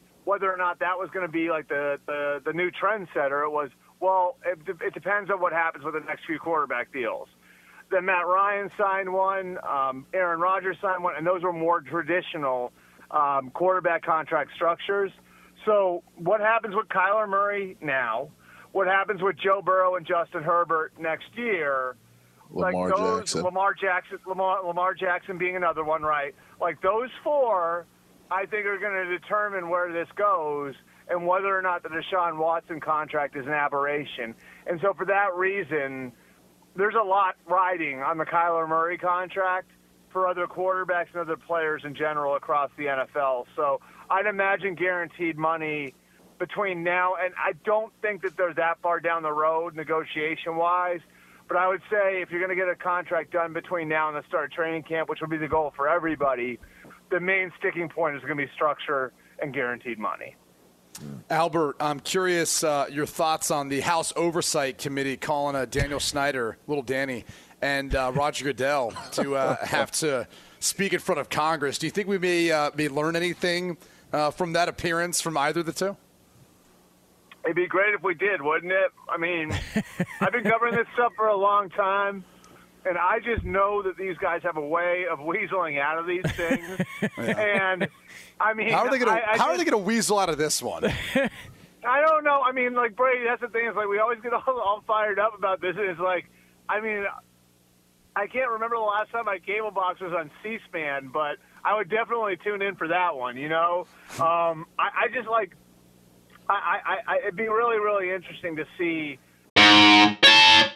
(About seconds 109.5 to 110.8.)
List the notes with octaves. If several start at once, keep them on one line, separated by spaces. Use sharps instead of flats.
G#2
C#5 A5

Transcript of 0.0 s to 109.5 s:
whether or not that was going to be like the, the the new trendsetter. It was well, it, it depends on what happens with the next few quarterback deals. Then Matt Ryan signed one, um, Aaron Rodgers signed one, and those were more traditional um, quarterback contract structures. So what happens with Kyler Murray now? What happens with Joe Burrow and Justin Herbert next year? Lamar like those, Jackson. Lamar Jackson, Lamar, Lamar Jackson being another one, right? Like those four, I think are going to determine where this goes and whether or not the Deshaun Watson contract is an aberration. And so, for that reason, there's a lot riding on the Kyler Murray contract for other quarterbacks and other players in general across the NFL. So, I'd imagine guaranteed money between now and I don't think that they're that far down the road negotiation wise. But I would say if you're going to get a contract done between now and the start of training camp, which would be the goal for everybody, the main sticking point is going to be structure and guaranteed money. Albert, I'm curious uh, your thoughts on the House Oversight Committee calling uh, Daniel Snyder, little Danny, and uh, Roger Goodell to uh, have to speak in front of Congress. Do you think we may uh, may learn anything uh, from that appearance from either of the two? It'd be great if we did, wouldn't it? I mean, I've been covering this stuff for a long time, and I just know that these guys have a way of weaseling out of these things. And I mean, How are they going to I How are they going to weasel out of this one? I don't know. I mean, like Brady, that's the thing. Is like we always get all, all fired up about this. And it's like, I mean, I can't remember the last time my cable box was on C-SPAN, but I would definitely tune in for that one. You know, um, I, I just like, I, I, I, it'd be really, really interesting to see,